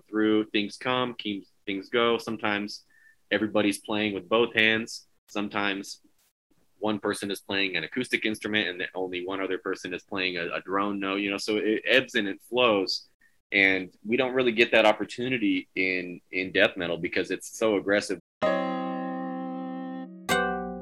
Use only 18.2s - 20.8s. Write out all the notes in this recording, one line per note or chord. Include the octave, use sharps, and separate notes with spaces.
F#3 C4 E4 C#5 D#5
A#1 F#3 B3 G4 C5 F#5